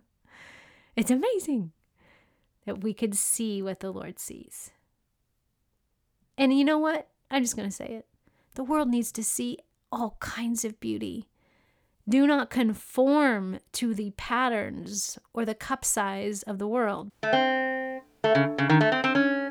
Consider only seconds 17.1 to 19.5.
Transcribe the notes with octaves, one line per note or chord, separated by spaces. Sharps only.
A3
C4
A3
C#3
C#3
D#3
A3
C4
C4
C#4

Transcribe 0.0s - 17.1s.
it's amazing that we could see what the Lord sees. And you know what? I'm just going to say it. The world needs to see all kinds of beauty. Do not conform to the patterns or the cup size of the world,